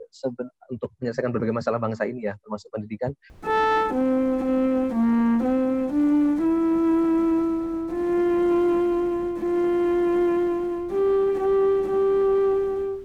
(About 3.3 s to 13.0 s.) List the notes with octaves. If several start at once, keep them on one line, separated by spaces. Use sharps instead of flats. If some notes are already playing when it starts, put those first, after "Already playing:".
A4
C4
C4
A#3
C4
D4
E4
F4
F4
G4
G4
G4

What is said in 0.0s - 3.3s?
seben, untuk menyelesaikan berbagai masalah bangsa ini ya termasuk pendidikan